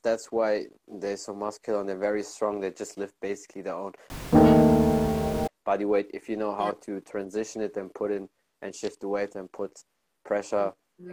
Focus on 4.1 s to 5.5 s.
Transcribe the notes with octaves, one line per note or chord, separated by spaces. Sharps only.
D#2 D#3 A3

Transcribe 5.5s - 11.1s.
body weight. If you know how Yeah. to transition it and put in and shift the weight and put pressure Mhm.